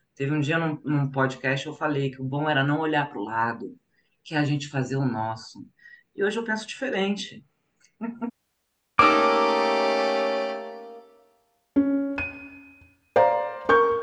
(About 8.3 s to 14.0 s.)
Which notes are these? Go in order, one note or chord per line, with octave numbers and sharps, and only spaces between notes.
A3 A#3 C#4 D#4 G4 D6 E6
C#4
D#7
C5 D5 F5 A#5
A#4 C#6 G6